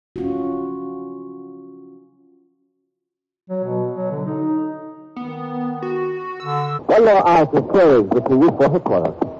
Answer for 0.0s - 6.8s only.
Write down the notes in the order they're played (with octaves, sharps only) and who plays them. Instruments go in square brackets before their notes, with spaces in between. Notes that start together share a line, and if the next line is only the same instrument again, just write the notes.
[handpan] C#4 F4 F#4
[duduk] F#3
B2
F#3
D3
D#4
[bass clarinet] D#3 [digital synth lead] B3
[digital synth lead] F#4
[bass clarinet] D3 [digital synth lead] E6